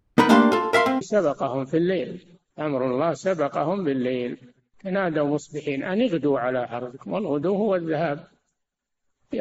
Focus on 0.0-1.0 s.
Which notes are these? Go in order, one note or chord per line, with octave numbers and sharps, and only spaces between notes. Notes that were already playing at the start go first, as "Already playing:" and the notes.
B3 D#4 A#4 B4
A3 A#3 D4 G4 F5 C6
F4 A4
A#4 E5 F5 C6
C4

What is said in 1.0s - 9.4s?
سبقهم في الليل. أمر الله سبقهم بالليل. تنادوا مصبحين. أن اغدوا على حرثكم والغدو هو الذهاب في